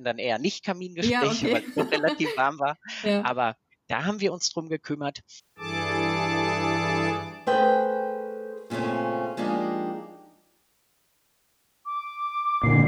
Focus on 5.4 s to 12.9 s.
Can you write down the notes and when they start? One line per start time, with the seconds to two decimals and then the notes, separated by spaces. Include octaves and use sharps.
5.58 G2 E3 G#4 A4 A5 D6
7.47 A3 C#4 G#4 B4 C5 G5
8.70 A#2 C#3 A3 C4 C#4
9.37 F3 G#3 A#3 D4 D#4 G4
11.86 D6
12.63 A#2 D3 C7